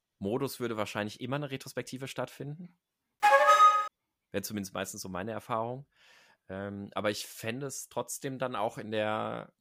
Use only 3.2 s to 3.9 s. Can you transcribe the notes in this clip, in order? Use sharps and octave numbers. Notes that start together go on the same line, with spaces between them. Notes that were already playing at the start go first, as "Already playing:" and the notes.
G#5
C#5
D5
D#6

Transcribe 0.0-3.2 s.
Modus würde wahrscheinlich immer eine Retrospektive stattfinden.